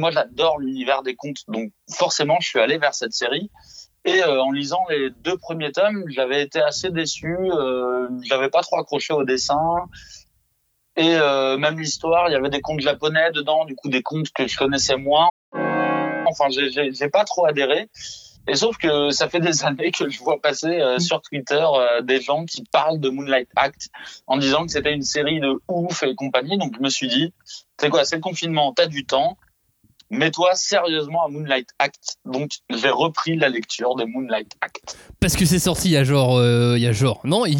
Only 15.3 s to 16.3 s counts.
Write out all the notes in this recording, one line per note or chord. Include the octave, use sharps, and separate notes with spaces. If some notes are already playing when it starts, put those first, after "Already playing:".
D#3 F#3 A#3 C#4 C5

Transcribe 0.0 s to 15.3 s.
Moi, j'adore l'univers des contes, donc forcément, je suis allé vers cette série. Et euh, en lisant les deux premiers tomes, j'avais été assez déçu. J'avais pas trop accroché au dessin. Et euh, même l'histoire, il y avait des contes japonais dedans, du coup des contes que je connaissais moins.